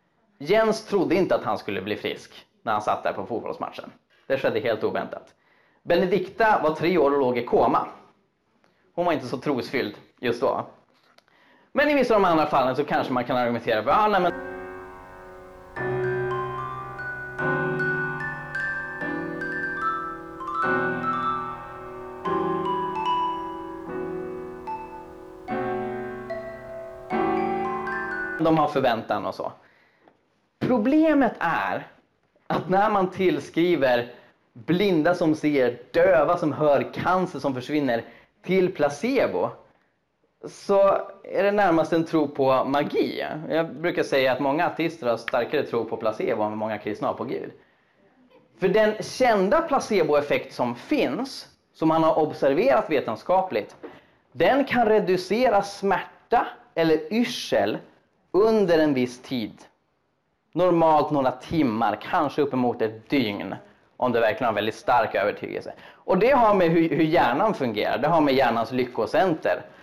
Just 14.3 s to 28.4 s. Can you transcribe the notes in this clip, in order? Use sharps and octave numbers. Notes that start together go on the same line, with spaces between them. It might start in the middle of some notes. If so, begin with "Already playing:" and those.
Already playing: F#2 F#3 C4 F#4 G6
C2 B2 F#3 A6
G6
C6
D6
F#6
E2 D3 F#3 C4 F#6
F#6
A6
G6
A6
F#2 E3 B3 D4 A6
G6
A6
G6
D6
E6
C6
D6
E6
E2 B2 F#3 C4 F#4 F#6
E6
D6
E6
F#2 E3 G3 C6
B5
A5
B5
F#2 E3 B3 F#4
A5
B2 A3 C4 F#5
E5
F#2 E3 A3 E4 G4 F#5
G5
C6
G6
A6
F#6